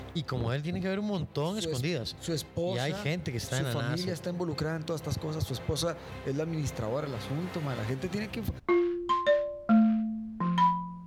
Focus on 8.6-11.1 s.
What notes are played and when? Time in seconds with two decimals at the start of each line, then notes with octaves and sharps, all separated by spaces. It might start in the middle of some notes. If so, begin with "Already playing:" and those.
8.69 F4
9.09 C6
9.27 D5
9.69 A3
10.40 F3
10.58 B5